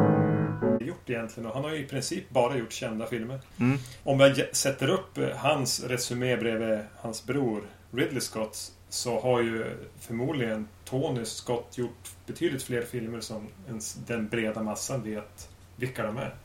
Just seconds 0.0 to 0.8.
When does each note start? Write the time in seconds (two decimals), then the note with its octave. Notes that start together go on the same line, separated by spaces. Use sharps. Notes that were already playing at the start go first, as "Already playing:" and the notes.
Already playing: A1 G#2 D#3 A3 C#4 B4
0.61 B2 A3 C#4